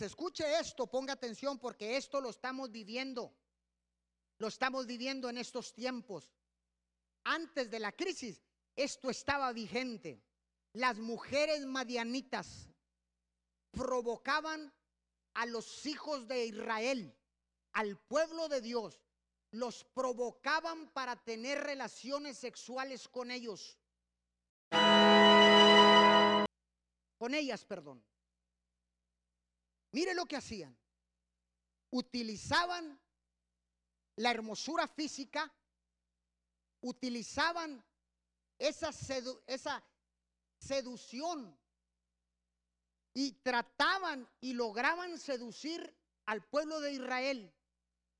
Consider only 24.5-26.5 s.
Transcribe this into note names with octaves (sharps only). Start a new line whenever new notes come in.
G#2 E3 G#3 B5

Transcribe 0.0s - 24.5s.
Escuche esto, ponga atención porque esto lo estamos viviendo. Lo estamos viviendo en estos tiempos. Antes de la crisis, esto estaba vigente. Las mujeres madianitas provocaban a los hijos de Israel al pueblo de Dios, los provocaban para tener relaciones sexuales con ellos,